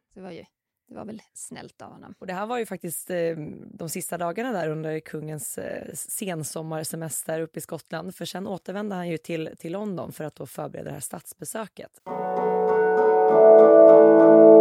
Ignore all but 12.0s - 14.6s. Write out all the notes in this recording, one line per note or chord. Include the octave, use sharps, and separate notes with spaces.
F#3 B3 F#4 A4
F#3 B3 F#4 A4
F#3 B3 F#4 A4
F#3 B3 F#4 A4
E3 A3 D4 A4
E3 A3 D4 A4
E3 A3 D4 A4
E3 A3 D4 A4